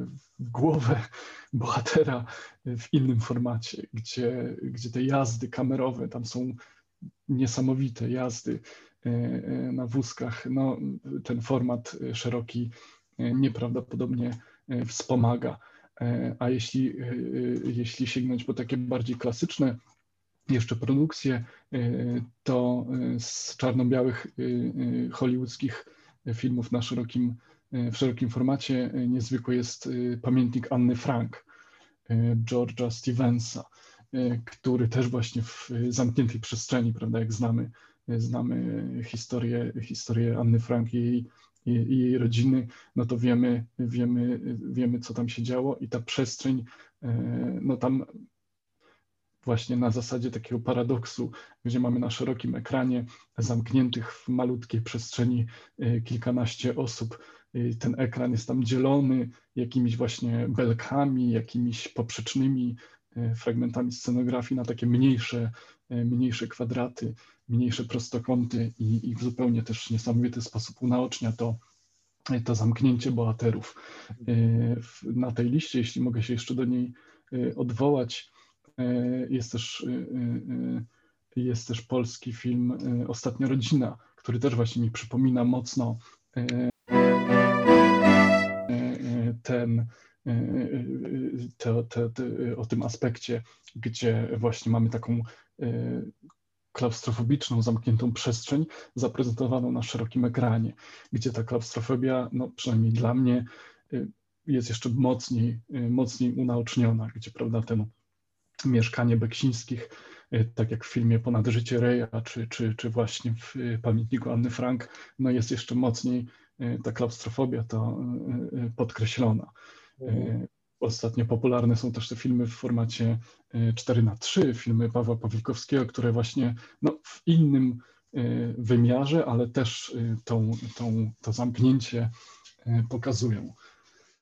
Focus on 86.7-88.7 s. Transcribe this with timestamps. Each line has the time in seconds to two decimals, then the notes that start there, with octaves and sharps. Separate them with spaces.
86.90 B2 G3 E4 B4
87.27 B2 G3 B3 D5
87.65 A2 G3 B3 E4 B4
88.03 G2 G3 B3 D4 E5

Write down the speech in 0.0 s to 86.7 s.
w głowę bohatera w innym formacie, gdzie, gdzie te jazdy kamerowe tam są niesamowite jazdy e, e, na wózkach. No, ten format szeroki e, nieprawdopodobnie wspomaga. A jeśli, jeśli sięgnąć po takie bardziej klasyczne jeszcze produkcje, to z czarno-białych hollywoodzkich filmów na szerokim, w szerokim formacie niezwykły jest pamiętnik Anny Frank George'a Stevensa. Który też właśnie w zamkniętej przestrzeni, prawda, jak znamy, znamy historię, historię Anny Frank i jej, i jej rodziny, no to wiemy, wiemy, wiemy, co tam się działo i ta przestrzeń, no tam właśnie na zasadzie takiego paradoksu, gdzie mamy na szerokim ekranie zamkniętych w malutkiej przestrzeni e, kilkanaście osób. Ten ekran jest tam dzielony jakimiś właśnie belkami, jakimiś poprzecznymi E, fragmentami scenografii na takie mniejsze, mniejsze kwadraty, mniejsze prostokąty i, i w zupełnie też niesamowity sposób unaocznia to, to zamknięcie bohaterów. Na tej liście, jeśli mogę się jeszcze do niej odwołać, jest też, jest też polski film Ostatnia Rodzina, który też właśnie mi przypomina mocno